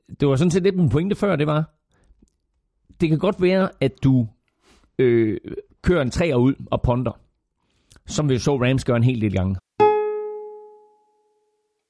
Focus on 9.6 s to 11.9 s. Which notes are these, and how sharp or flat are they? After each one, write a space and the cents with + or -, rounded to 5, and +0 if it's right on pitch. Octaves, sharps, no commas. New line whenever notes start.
G#4 +30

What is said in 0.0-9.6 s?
det var sådan set lidt min pointe før, det var, det kan godt være, at du øh, kører en træer ud og ponder, som vi så Rams gøre en hel del gange.